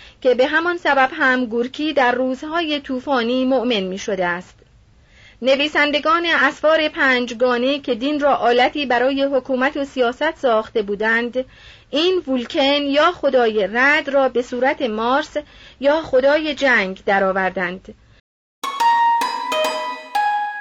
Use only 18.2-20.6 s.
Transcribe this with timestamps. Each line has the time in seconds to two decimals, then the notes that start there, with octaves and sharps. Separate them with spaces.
18.64 C#6
18.80 A#5
19.21 B5
19.52 D#5
19.64 B5
20.15 G#5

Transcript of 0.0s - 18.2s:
که به همان سبب هم گورکی در روزهای طوفانی مؤمن می شده است. نویسندگان اسفار پنجگانه که دین را آلتی برای حکومت و سیاست ساخته بودند این وولکن یا خدای رد را به صورت مارس یا خدای جنگ درآوردند